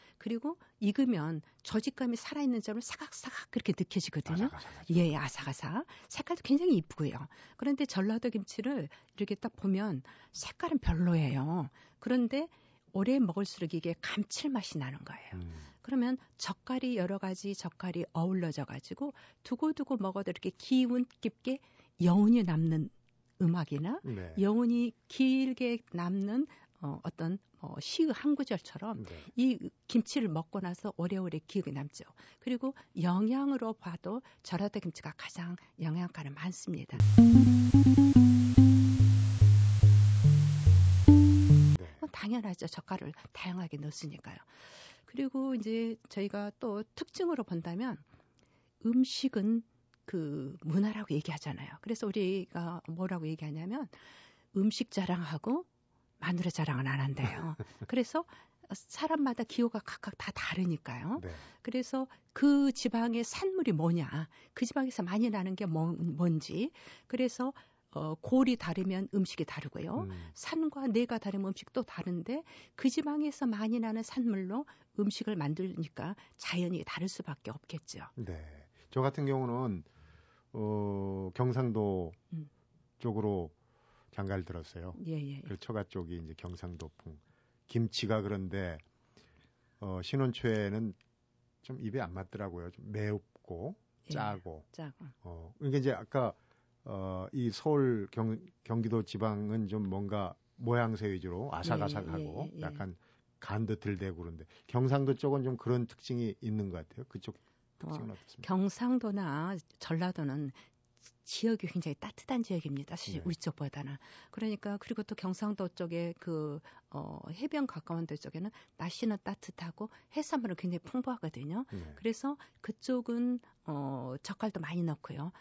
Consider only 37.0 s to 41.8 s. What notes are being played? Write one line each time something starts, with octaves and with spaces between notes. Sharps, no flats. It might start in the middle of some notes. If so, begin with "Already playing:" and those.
Already playing: G#2
A#3
G#2 C4
B3
G#2 C#4
C4
C#4
G#2 B3
G#2 C4
G#2
G#2
G#2
D3
F#2
F#2 D4
D3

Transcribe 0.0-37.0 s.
그리고 익으면 저직감이 살아있는 점을 사각사각 그렇게 느껴지거든요. 아삭아삭하죠. 예, 아삭아삭. 색깔도 굉장히 이쁘고요. 그런데 전라도 김치를 이렇게 딱 보면 색깔은 별로예요. 그런데 오래 먹을수록 이게 감칠맛이 나는 거예요. 음. 그러면 젓갈이 여러 가지 젓갈이 어울러져 가지고 두고두고 먹어도 이렇게 기운 깊게 여운이 남는 음악이나 네. 여운이 길게 남는 어, 어떤 어, 시의 한 구절처럼 네. 이 김치를 먹고 나서 오래오래 기억에 남죠. 그리고 영양으로 봐도 절하대 김치가 가장 영양가는 많습니다.